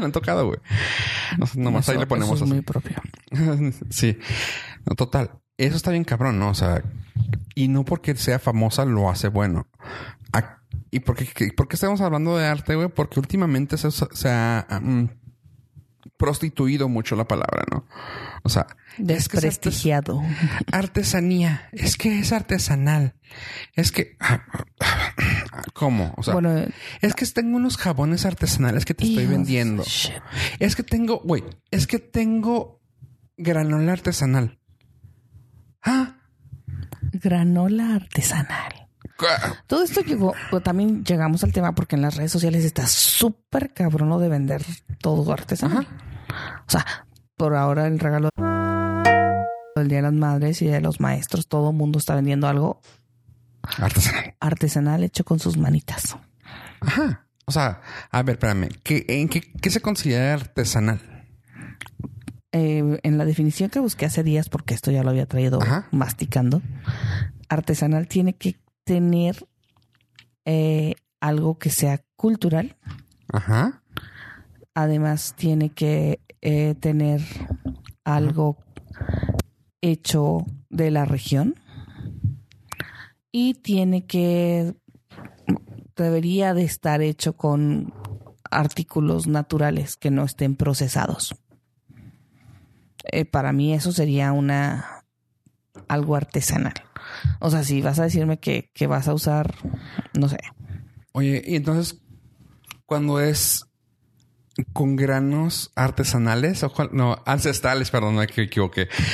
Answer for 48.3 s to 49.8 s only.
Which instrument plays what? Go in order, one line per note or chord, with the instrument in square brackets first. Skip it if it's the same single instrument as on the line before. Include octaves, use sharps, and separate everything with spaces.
[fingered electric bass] G2 [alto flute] E4
[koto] A#4 [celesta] F5